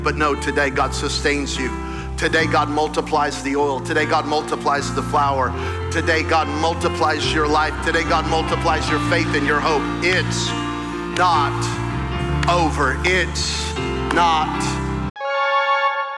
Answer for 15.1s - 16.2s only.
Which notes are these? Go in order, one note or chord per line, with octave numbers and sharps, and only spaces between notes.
C#5 G#5 A5 C#6 F6